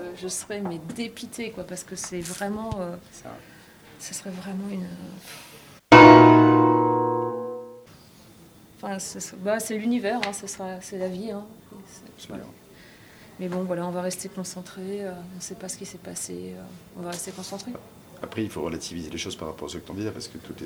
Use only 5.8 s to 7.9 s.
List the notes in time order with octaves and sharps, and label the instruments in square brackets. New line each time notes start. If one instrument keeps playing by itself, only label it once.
[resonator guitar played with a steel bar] A#2 F#4 B4 [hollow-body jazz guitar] D#4 F4 E5